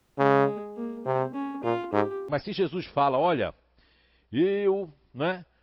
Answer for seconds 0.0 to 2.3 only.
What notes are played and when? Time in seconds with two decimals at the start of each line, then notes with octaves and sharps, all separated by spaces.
0.18 C#3 G#3
0.76 A#3
1.05 C3 C4
1.34 C#4
1.64 A#2 F4
1.92 G#2 G4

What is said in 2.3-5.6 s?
Mas se Jesus fala, olha, eu, né,